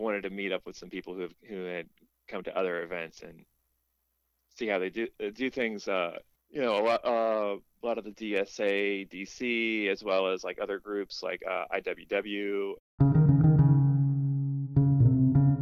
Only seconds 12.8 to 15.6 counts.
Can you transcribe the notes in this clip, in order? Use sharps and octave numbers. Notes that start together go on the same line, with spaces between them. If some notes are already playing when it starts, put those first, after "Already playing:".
C#3
D#3
C#3
D#3
C#3
C#3
A#2
C3
C#3